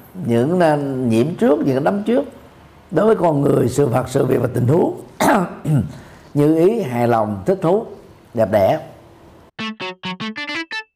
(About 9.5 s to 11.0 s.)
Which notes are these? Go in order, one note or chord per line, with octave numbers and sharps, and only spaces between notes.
A3
F#3
F#3
A3
D4
D4
E4
A4